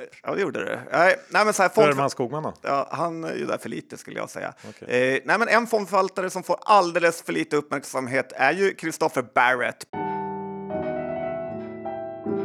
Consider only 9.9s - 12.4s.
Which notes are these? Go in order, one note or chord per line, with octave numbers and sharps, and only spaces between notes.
G2 D#3 G3 F#5 A5
E2 D#3 F#3 D#5 F#5
D#5 F#5
E5
E5
F#5
E5
A2 F#3
E5 G5
A2 E3 G3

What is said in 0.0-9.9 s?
Ja, det gjorde du. Nej, men så här, fond... Skogman då? Ja, han är ju där för lite skulle jag säga. Okay. Eh, nej, men en fondförvaltare som får alldeles för lite uppmärksamhet är ju Christopher Barrett